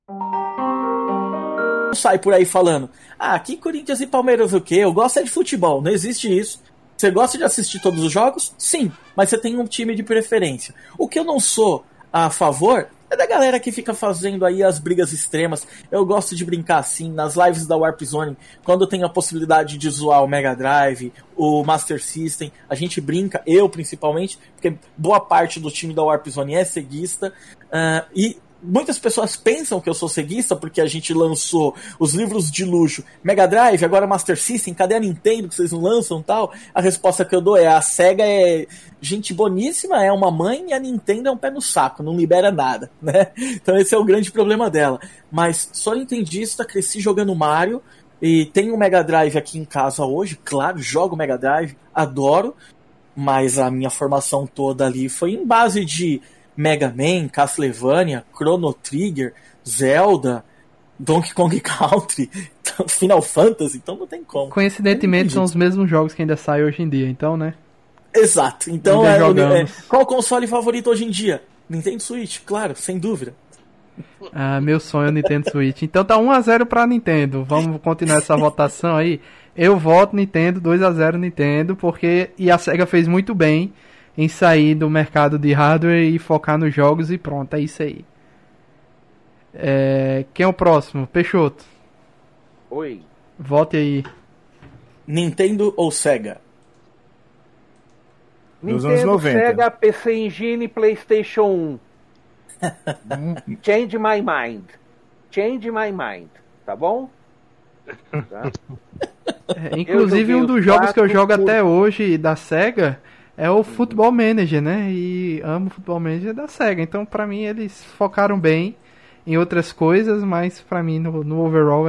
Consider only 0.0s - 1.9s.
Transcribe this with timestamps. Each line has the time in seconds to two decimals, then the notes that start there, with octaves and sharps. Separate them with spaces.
0.08 G3
0.21 A#5
0.33 G4 A#5
0.58 C4 C#6
0.82 A#4
1.08 G3
1.33 D#4
1.58 A#3 F6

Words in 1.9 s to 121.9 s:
sai por aí falando, ah, que Corinthians e Palmeiras o quê? Eu gosto é de futebol, não existe isso. Você gosta de assistir todos os jogos? Sim, mas você tem um time de preferência. O que eu não sou a favor é da galera que fica fazendo aí as brigas extremas. Eu gosto de brincar assim, nas lives da Warp Zone, quando tem a possibilidade de zoar o Mega Drive, o Master System, a gente brinca, eu principalmente, porque boa parte do time da Warp Zone é ceguista, uh, e muitas pessoas pensam que eu sou ceguista porque a gente lançou os livros de luxo Mega Drive, agora Master System, cadê a Nintendo que vocês não lançam tal? A resposta que eu dou é a SEGA é gente boníssima, é uma mãe e a Nintendo é um pé no saco, não libera nada, né? Então esse é o grande problema dela. Mas sou nintendista, cresci jogando Mario e tenho um Mega Drive aqui em casa hoje, claro, jogo Mega Drive, adoro, mas a minha formação toda ali foi em base de Mega Man, Castlevania, Chrono Trigger, Zelda, Donkey Kong Country, Final Fantasy, então não tem como. Coincidentemente são os mesmos jogos que ainda saem hoje em dia, então, né? Exato. Então é, é, qual o console favorito hoje em dia? Nintendo Switch, claro, sem dúvida. Ah, meu sonho é o Nintendo Switch. Então tá 1x0 pra Nintendo. Vamos continuar essa votação aí. Eu voto Nintendo, 2x0 Nintendo, porque. E a SEGA fez muito bem em sair do mercado de hardware e focar nos jogos e pronto, é isso aí. É... Quem é o próximo? Peixoto. Oi. Vote aí. Nintendo ou Sega? Nos Nintendo, anos 90. Sega, PC Engine, PlayStation 1. Change my mind. Change my mind. Tá bom? Tá? É, inclusive, um os dos jogos que eu jogo por- até hoje da SEGA é o Football Manager, né? E amo o Football Manager da SEGA. Então, pra mim, eles focaram bem em outras coisas, mas pra mim, no, no overall,